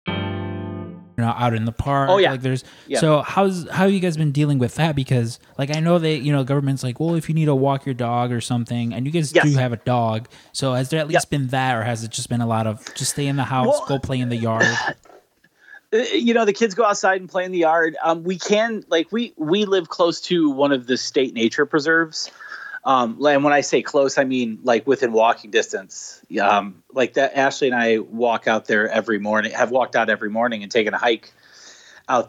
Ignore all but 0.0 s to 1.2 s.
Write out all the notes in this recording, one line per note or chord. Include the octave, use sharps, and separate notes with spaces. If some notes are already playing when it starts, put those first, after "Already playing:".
G2 F3 A3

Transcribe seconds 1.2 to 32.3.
know, out in the park. Oh, yeah. like there's. Yeah. So how's how have you guys been dealing with that? Because like I know that you know government's like, well, if you need to walk your dog or something, and you guys Yes. do have a dog, so has there at least been that, or has it just been a lot of just stay in the house, Well- go play in the yard? Uh, you know, the kids go outside and play in the yard. Um, we can like we we live close to one of the state nature preserves. Um, and when I say close, I mean like within walking distance. Um, like that, Ashley and I walk out there every morning. Have walked out every morning and taken a hike out